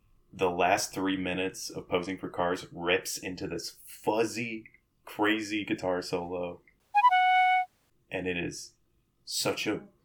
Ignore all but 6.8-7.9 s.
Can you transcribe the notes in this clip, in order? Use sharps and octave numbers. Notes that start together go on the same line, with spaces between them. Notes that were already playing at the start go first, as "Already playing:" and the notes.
G#5
B5
F#5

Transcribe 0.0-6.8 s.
the last three minutes of posing for cars rips into this fuzzy, crazy guitar solo,